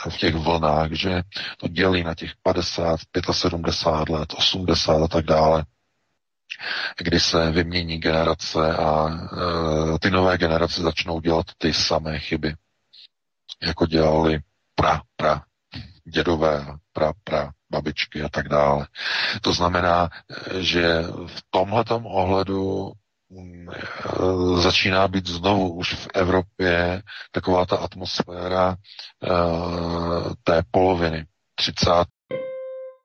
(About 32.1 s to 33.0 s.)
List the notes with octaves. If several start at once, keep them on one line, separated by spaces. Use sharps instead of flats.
C5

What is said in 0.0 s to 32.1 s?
v těch vlnách, že to dělí na těch 50, 75 let, 80 a tak dále kdy se vymění generace a e, ty nové generace začnou dělat ty samé chyby, jako dělali pra, pra, dědové, pra, pra, babičky a tak dále. To znamená, e, že v tomhletom ohledu Eh, začíná být znovu už v Evropě taková ta atmosféra uh, té poloviny 30.